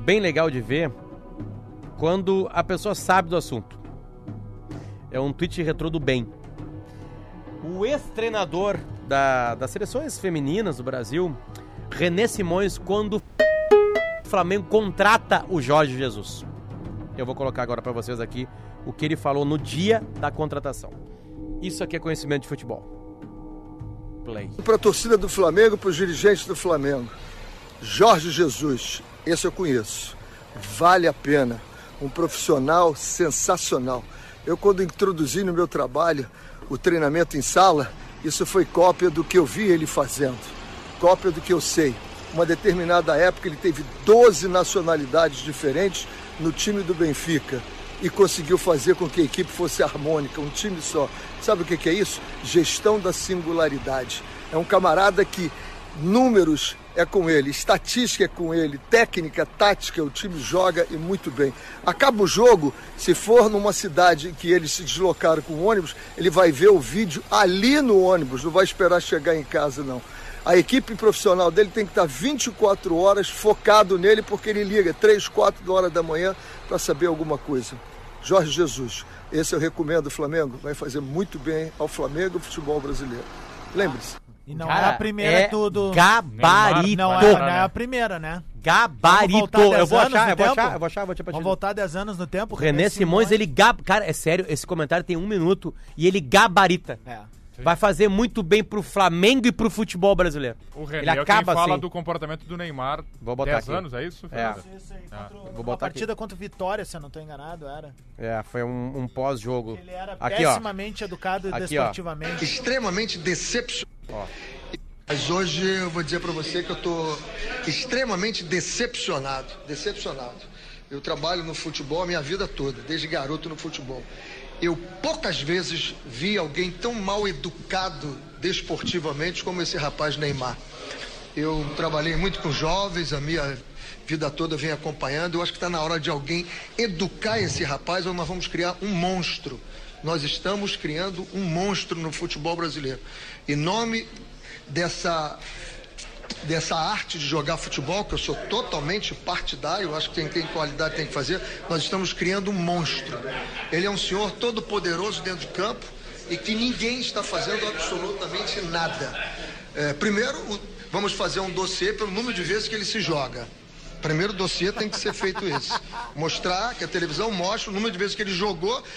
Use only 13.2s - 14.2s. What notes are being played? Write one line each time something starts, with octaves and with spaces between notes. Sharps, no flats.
D#5
G#4
E5